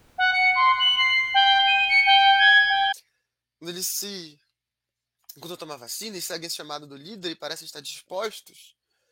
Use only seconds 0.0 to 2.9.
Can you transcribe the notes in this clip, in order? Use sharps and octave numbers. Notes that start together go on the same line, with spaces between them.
F#5
C#7
C6
F#7
C7
G5
D#7
C#7
G5
G#6
G5